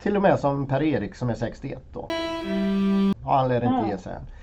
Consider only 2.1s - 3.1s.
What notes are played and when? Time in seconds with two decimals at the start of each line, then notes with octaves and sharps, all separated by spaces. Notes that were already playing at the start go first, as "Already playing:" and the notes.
Already playing: E4
2.46 G3